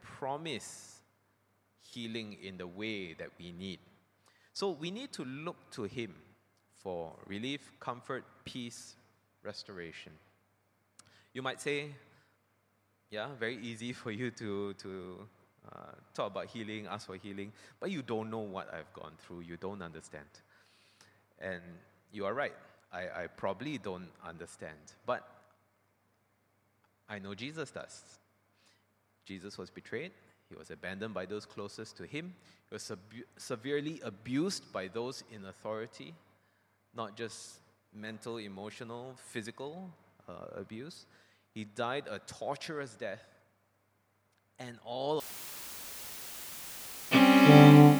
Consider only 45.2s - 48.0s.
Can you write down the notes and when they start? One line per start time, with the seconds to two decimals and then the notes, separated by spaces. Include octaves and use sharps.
47.11 G3 C4 C#4
47.46 D3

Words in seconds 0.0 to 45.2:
promise healing in the way that we need. So we need to look to Him for relief, comfort, peace, restoration. You might say, yeah, very easy for you to, to uh, talk about healing, ask for healing, but you don't know what I've gone through. You don't understand. And you are right. I, I probably don't understand. But I know Jesus does. Jesus was betrayed. He was abandoned by those closest to him. He was severely abused by those in authority, not just mental, emotional, physical, uh, abuse. He died a torturous death. And all